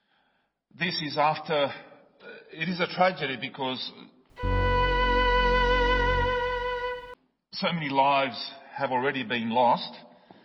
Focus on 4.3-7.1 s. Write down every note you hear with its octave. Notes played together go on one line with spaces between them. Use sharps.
F#1 B4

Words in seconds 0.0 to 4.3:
This is after, it is a tragedy because